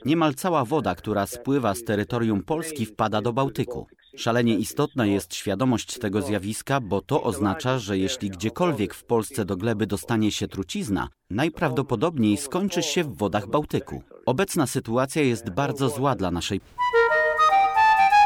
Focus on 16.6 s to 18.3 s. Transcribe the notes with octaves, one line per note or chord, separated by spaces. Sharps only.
B5
A#4
D#5
D#6
G5
A5
G5
G#5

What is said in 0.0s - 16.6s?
Niemal cała woda, która spływa z terytorium Polski, wpada do Bałtyku. Szalenie istotna jest świadomość tego zjawiska, bo to oznacza, że jeśli gdziekolwiek w Polsce do gleby dostanie się trucizna, najprawdopodobniej skończy się w wodach Bałtyku. Obecna sytuacja jest bardzo zła dla naszej